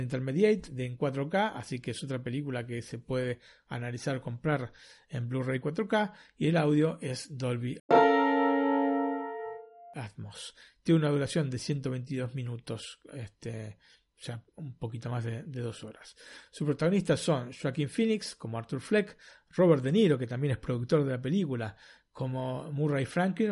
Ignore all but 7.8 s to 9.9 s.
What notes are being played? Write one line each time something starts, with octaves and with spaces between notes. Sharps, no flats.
C#4 A4 A#4 F5